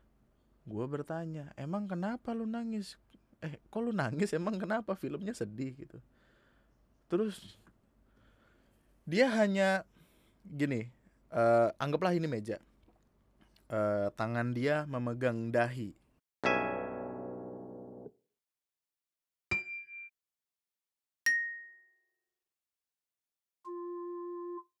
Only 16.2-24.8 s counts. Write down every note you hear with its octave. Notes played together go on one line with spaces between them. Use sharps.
B1 G2 C#4 E5 G#5
D7
A#6
F4